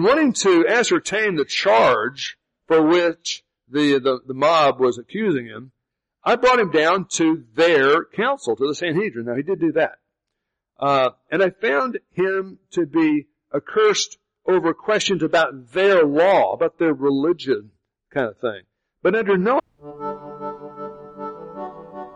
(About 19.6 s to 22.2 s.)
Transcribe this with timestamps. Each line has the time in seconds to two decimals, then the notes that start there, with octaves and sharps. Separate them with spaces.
19.80 D3
19.99 G3 D4 A4
20.19 D3
20.38 G3 D4 A4
20.56 D3
20.76 G3 D4 A4
20.95 D3
21.14 G3 D4 A4
21.33 E3
21.52 G3 D4 F#4
21.72 E3
21.91 G3 D4 F#4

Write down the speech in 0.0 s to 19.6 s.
wanting to ascertain the charge for which the, the, the mob was accusing him, I brought him down to their council, to the Sanhedrin. Now he did do that. Uh, and I found him to be accursed over questions about their law, about their religion kind of thing. But under no